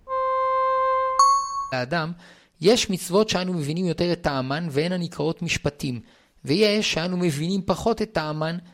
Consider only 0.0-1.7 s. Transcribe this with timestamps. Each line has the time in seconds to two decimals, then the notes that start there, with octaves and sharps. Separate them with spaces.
0.09 C5
1.19 C#6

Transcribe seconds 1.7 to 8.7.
האדם, יש מצוות שאנו מבינים יותר את טעמן והן הנקראות משפטים, ויש שאנו מבינים פחות את טעמן